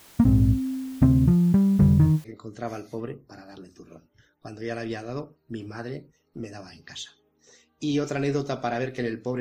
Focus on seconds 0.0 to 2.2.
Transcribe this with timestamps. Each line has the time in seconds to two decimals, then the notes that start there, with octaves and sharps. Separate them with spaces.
0.20 A#3
0.25 A#1 G#2 C4
1.02 D2 C3 C4
1.28 F3
1.54 G3
1.79 F1 D#2 D3 G3
2.00 D#3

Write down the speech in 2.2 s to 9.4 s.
que encontraba al pobre para darle turrón cuando ya le había dado, mi madre me daba en casa. Y otra anécdota para ver que en el pobre